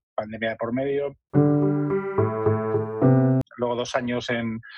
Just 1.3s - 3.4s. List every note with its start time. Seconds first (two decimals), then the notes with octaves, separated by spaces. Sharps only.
1.33 D3 G3
1.62 G3
1.90 G3
2.18 A2
2.46 A2
2.74 A2
3.01 C3 B3